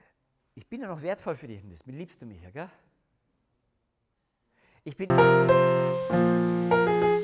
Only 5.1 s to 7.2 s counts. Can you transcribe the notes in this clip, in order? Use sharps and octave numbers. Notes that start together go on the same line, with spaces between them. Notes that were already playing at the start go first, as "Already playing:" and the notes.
Already playing: C3 F3
A#4
C5
A#2 F3
A#4
G#4
G#4